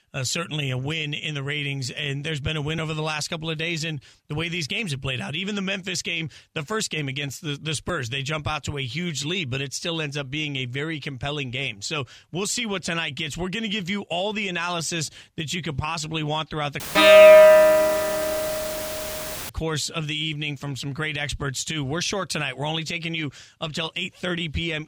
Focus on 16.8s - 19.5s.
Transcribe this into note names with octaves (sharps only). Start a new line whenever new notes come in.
G3 D#4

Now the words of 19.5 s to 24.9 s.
course of the evening from some great experts too. We're short tonight. We're only taking you up till 8:30 p.m.